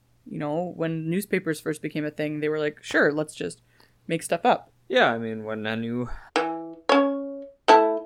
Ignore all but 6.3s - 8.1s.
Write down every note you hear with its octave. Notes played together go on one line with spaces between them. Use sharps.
E3
C#4 C#5
A3 E4 A5